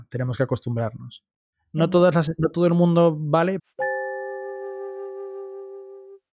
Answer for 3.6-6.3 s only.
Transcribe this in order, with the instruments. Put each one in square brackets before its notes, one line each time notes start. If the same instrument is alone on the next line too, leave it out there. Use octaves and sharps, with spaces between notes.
[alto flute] G4 [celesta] C5 G#5 A6